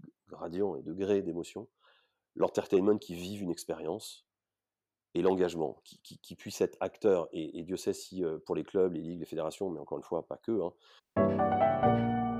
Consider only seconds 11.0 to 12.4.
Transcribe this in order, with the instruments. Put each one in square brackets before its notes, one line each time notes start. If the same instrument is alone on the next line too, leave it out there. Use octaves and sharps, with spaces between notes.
[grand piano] G2 E3 G3 A#3 D4 C#5 E5
D5 F#5
F#5
E5 G5
A#1 A#2 A#3 D5 F#5